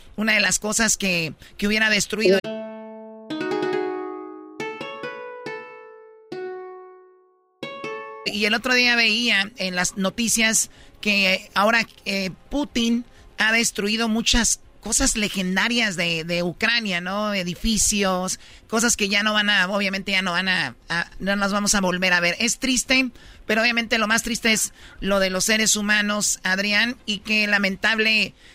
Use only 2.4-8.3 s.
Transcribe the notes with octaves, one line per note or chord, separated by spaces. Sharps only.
A3
D#4
F#4
G#4
F#4
G#4
A4
C#5
B4
A4
F#4
C#5
A4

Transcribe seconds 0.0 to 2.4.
una de las cosas que, que hubiera destruido.